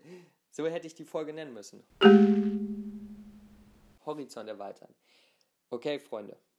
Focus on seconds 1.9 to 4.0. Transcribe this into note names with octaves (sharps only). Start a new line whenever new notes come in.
G#3 A3 G4 G#4